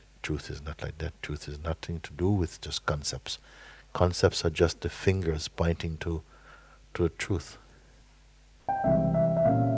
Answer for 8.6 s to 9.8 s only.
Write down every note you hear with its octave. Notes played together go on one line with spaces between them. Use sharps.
G5
C2 C3 E3 G#3 E5
E5
E5
A#2 G3 A#3 C#4 F5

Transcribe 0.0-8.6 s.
Truth is not like that. Truth is nothing to do with just concepts. Concepts are just the fingers pointing to to the truth.